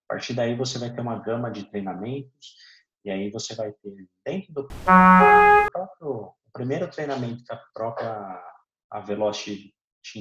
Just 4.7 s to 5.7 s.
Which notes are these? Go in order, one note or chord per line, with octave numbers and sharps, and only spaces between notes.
F#3
G#4